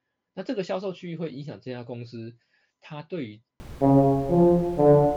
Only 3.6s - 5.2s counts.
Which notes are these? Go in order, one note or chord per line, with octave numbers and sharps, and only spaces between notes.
C#3
F3
D3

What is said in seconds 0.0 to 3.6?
那这个销售区域会影响这家公司它对于